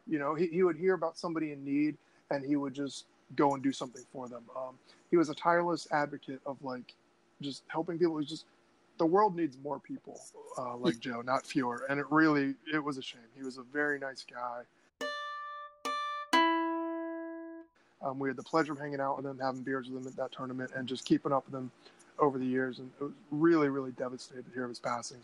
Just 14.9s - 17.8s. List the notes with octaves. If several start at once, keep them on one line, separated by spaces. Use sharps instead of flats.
D5
D5
E4